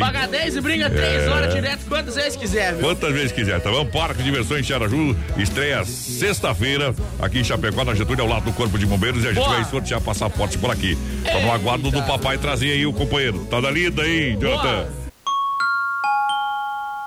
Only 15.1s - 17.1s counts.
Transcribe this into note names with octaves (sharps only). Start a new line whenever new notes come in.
C#6
F6
G#5
G7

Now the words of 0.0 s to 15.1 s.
Paga 10 e brinca 3 É. horas direto quantas vezes quiser, viu? Quantas vezes quiser, tá bom? Parque de Diversões Xaraju estreia sexta-feira aqui em Chapecó, na Getúlio, ao lado do Corpo de Bombeiros e a gente Boa. vai sortear passaporte por aqui. Tá no aguardo do papai trazer aí o companheiro. Tá da lida aí, Jonathan.